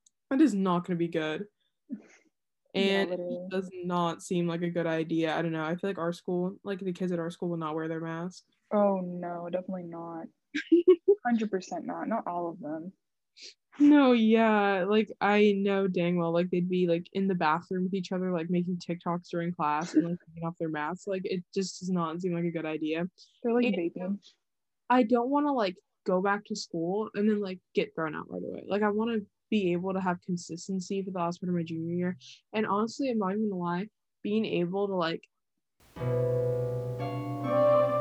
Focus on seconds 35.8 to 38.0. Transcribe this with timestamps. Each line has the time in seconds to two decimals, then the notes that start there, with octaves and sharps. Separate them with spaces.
35.96 C2 B2
36.99 D4 C#5 F5
37.44 C4 D5 C#6